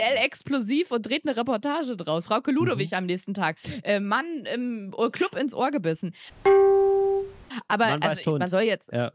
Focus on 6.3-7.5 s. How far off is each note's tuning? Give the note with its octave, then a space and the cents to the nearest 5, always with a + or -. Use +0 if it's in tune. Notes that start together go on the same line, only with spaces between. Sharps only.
G4 +0 G5 +0